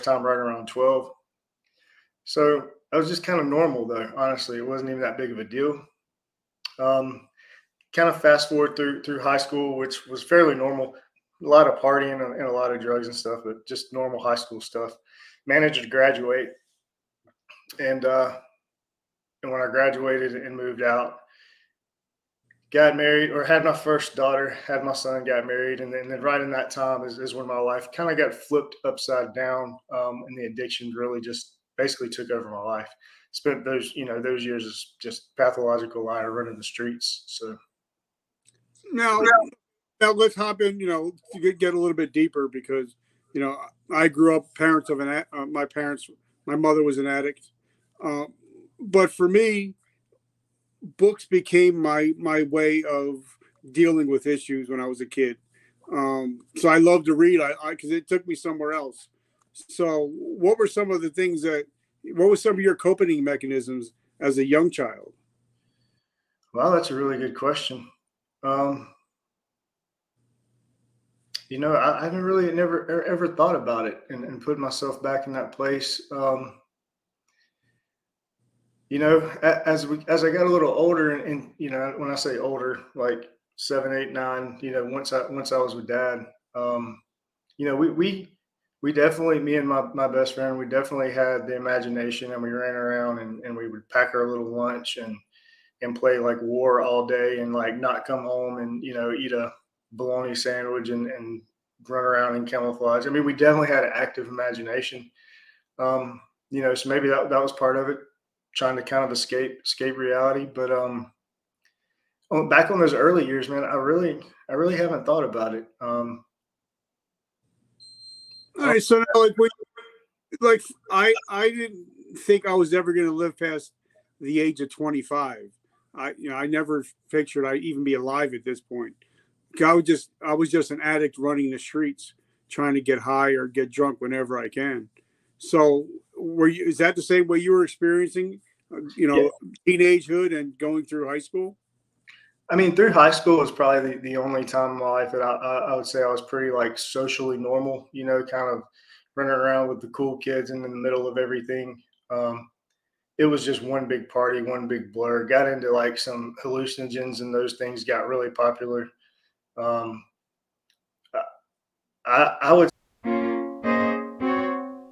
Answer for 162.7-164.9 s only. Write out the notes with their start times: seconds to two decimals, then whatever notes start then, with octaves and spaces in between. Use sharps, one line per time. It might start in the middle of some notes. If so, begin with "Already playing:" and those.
163.04 A#3 C#4 F4
163.63 A#3 C#4 G#4 C5 D#5
164.20 C4 F#4 C#5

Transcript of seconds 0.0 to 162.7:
time right around 12. So I was just kind of normal, though. Honestly, it wasn't even that big of a deal. Um, kind of fast forward through through high school, which was fairly normal a lot of partying and a lot of drugs and stuff, but just normal high school stuff. Managed to graduate, and uh, and when I graduated and moved out, got married or had my first daughter, had my son, got married, and then, and then right in that time is, is when my life kind of got flipped upside down, um, and the addiction really just basically took over my life. Spent those you know those years as just pathological liar running the streets. So now now let's hop in. You know, to get, get a little bit deeper because you know I grew up parents of an uh, my parents. My mother was an addict, uh, but for me, books became my my way of dealing with issues when I was a kid. Um, so I love to read. I because it took me somewhere else. So, what were some of the things that? What were some of your coping mechanisms as a young child? Well, that's a really good question. Um, you know, I, I haven't really never ever thought about it and, and put myself back in that place. Um, you know, as we as I got a little older, and, and, you know, when I say older, like seven, eight, nine, you know, once I once I was with dad, um, you know, we we we definitely, me and my, my best friend, we definitely had the imagination and we ran around and, and we would pack our little lunch and and play like war all day and like not come home and you know eat a bologna sandwich and, and run around in camouflage. I mean, we definitely had an active imagination. Um, you know, so maybe that that was part of it, trying to kind of escape escape reality. But um, back on those early years, man, I really I really haven't thought about it. Um, all right, so now, like, like I I didn't think I was ever going to live past the age of 25. I you know I never pictured I'd even be alive at this point. I was just I was just an addict running the streets, trying to get high or get drunk whenever I can. So, were you? Is that the same way you were experiencing? Uh, you know, yeah. teenagehood and going through high school. I mean, through high school was probably the, the only time in my life that I, I, would say I was pretty like socially normal. You know, kind of running around with the cool kids and in the middle of everything. Um, it was just one big party, one big blur. Got into like some hallucinogens and those things got really popular. Um, I, I would